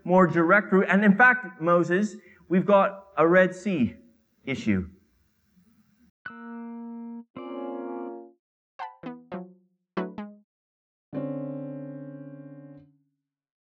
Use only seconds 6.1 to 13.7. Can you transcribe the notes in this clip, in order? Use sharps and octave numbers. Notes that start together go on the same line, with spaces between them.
A#3 E6 F#6
A#3 C4 C#4 F4 D5
C5 F#5 G5 A5 B5
E3 B3
F3 F#3
F#3 A3 D4 E4 F#4 B4
G#3
D3 C4 C#4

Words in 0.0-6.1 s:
more direct route. And in fact, Moses, we've got a Red Sea issue.